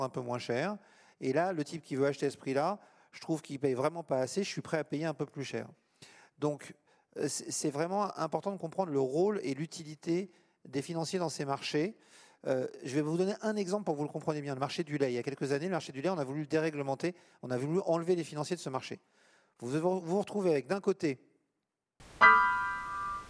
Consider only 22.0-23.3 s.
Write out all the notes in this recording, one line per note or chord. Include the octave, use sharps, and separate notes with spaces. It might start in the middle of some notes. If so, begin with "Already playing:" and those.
B5 D6 D#6 F6 G6 B6